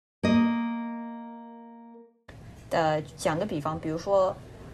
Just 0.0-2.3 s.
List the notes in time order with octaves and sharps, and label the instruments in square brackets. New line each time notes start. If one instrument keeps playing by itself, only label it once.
[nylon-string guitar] A#3 D#5